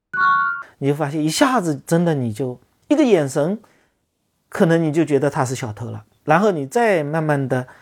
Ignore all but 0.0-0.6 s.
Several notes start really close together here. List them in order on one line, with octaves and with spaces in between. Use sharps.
F#6 C#6 F6